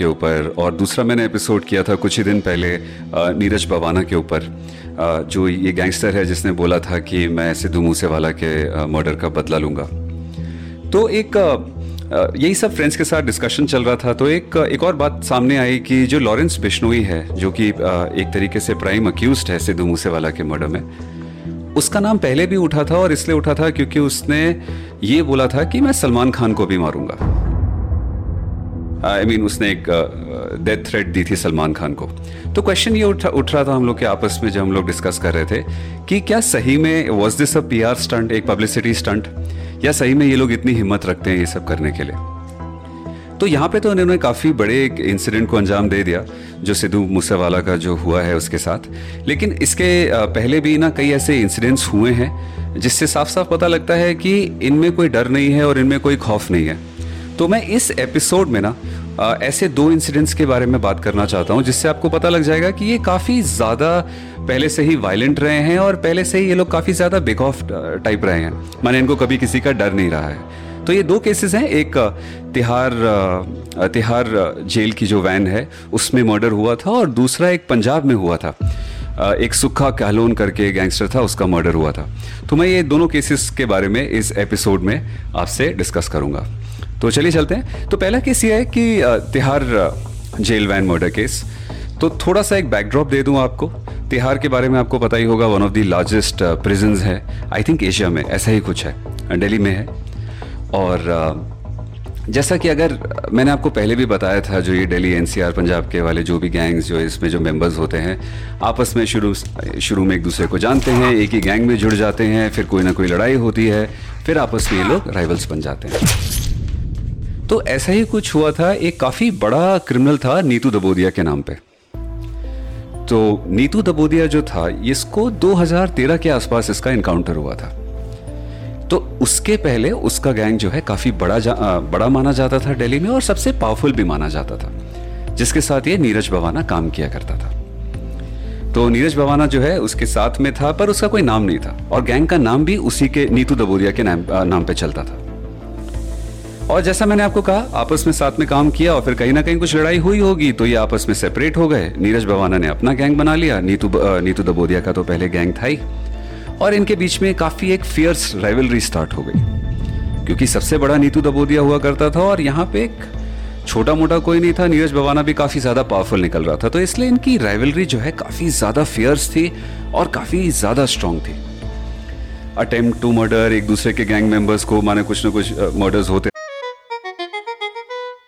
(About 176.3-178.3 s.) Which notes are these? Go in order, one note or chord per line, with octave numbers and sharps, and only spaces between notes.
D#5
C#5
B4
A#4
F#4
F4
G#4
A#4
G#4
A#4
B4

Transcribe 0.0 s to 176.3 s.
के ऊपर और दूसरा मैंने एपिसोड किया था कुछ ही दिन पहले नीरज बवाना के ऊपर। जो ये गैंगस्टर है जिसने बोला था कि मैं सिद्धू मूसेवाला के मर्डर का बदला लूँगा। तो एक यही सब फ्रेंड्स के साथ डिस्कशन चल रहा था। तो एक एक और बात सामने आई कि जो लॉरेंस बिश्नोई है, जो कि एक तरीके से प्राइम अक्यूज है सिद्धू मूसेवाला के मर्डर में उसका नाम पहले भी उठा था और इसलिए उठा था क्योंकि उसने ये बोला था कि मैं सलमान खान को भी मारूँगा। आई I मीन mean, उसने एक डेथ uh, थ्रेट दी थी सलमान खान को। तो क्वेश्चन ये उठ उठ रहा था हम लोग के आपस में जब हम लोग डिस्कस कर रहे थे कि क्या सही में was this a P R stunt एक पब्लिसिटी स्टंट या सही में ये लोग इतनी हिम्मत रखते हैं ये सब करने के लिए? तो यहाँ पे तो उन्होंने काफ़ी बड़े एक इंसिडेंट को अंजाम दे दिया, जो सिद्धू मूसेवाला का जो हुआ है उसके साथ। लेकिन इसके पहले भी ना कई ऐसे इंसिडेंट्स हुए हैं, जिससे साफ़ साफ़ पता लगता है कि इनमें कोई डर नहीं है और इनमें कोई खौफ नहीं है। तो मैं इस एपिसोड में ना ऐसे दो इंसिडेंट्स के बारे में बात करना चाहता हूँ, जिससे आपको पता लग जाएगा कि ये काफ़ी ज़्यादा पहले से ही वायलेंट रहे हैं और पहले से ही ये लोग काफ़ी ज़्यादा बिग ऑफ़ टाइप रहे हैं। माने इनको कभी किसी का डर नहीं रहा है। तो ये दो केसेस हैं। एक तिहार तिहार जेल की जो वैन है, उसमें मर्डर हुआ था और दूसरा एक पंजाब में हुआ था। एक सुखा कहलोन करके गैंगस्टर था, उसका मर्डर हुआ था। तो मैं ये दोनों केसेस के बारे में इस एपिसोड में आपसे डिस्कस करूँगा। तो चलिए चलते हैं। तो पहला केस ये है कि Tihar jail van murder case तो थोड़ा सा एक बैकड्रॉप दे दूँ आपको। तिहार के बारे में आपको पता ही होगा one of the largest prison है। आई थिंक एशिया में ऐसा ही कुछ है। दिल्ली में है। और जैसा कि अगर मैंने आपको पहले भी बताया था जो ये दिल्ली, एनसीआर, पंजाब के वाले जो भी गैंग्स जो इसमें जो मेंबर्स होते हैं, आपस में शुरू शुरू में एक दूसरे को जानते हैं, एक ही गैंग में जुड़ जाते हैं, फिर कोई ना कोई लड़ाई होती है, फिर आपस में ये लोग राइवल्स बन जाते हैं। तो ऐसा ही कुछ हुआ था, एक काफ़ी बड़ा क्रिमिनल था नीतू दबोदिया के नाम पे। तो नीतू दबोदिया जो था, इसको 2013 के आसपास इसका इनकाउंटर हुआ था। तो उसके पहले उसका गैंग जो है काफ़ी बड़ा जा, बड़ा माना जाता था दिल्ली में और सबसे पावरफुल भी माना जाता था जिसके साथ ये नीरज बवाना काम किया करता था। तो नीरज बवाना जो है उसके साथ में था पर उसका कोई नाम नहीं था और गैंग का नाम भी उसी के नीतू दबोरिया के नाम नाम पे चलता था। और जैसा मैंने आपको कहा आपस में साथ में काम किया और फिर कहीं ना कहीं कुछ लड़ाई हुई होगी तो ये आपस में सेपरेट हो गए। नीरज बवाना ने अपना गैंग बना लिया नीतू नीतू दबोदिया का तो पहले गैंग था ही। और इनके बीच में काफ़ी एक फियर्स राइवलरी स्टार्ट हो गई। क्योंकि सबसे बड़ा नीतू दबोदिया हुआ करता था और यहाँ पे एक छोटा मोटा कोई नहीं था, नीरज बवाना भी काफ़ी ज़्यादा पावरफुल निकल रहा था। तो इसलिए इनकी राइवलरी जो है काफ़ी ज़्यादा फियर्स थी और काफ़ी ज़्यादा स्ट्रांग थी। अटेम्प्ट टू मर्डर एक दूसरे के गैंग मेंबर्स को माने कुछ ना कुछ मर्डर्स होते